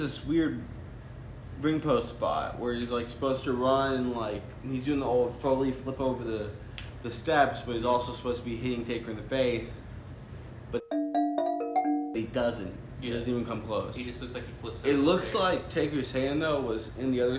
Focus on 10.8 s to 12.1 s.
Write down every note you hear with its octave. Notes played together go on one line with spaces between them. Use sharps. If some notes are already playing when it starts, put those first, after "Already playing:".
Already playing: A#4
D4 E5
D4 F5
F4 E5
F5
A#4
F#5
D4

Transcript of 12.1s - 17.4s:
he doesn't. He Yeah. doesn't even come close. he just looks like he flips. It looks like Taker's hand though was in the other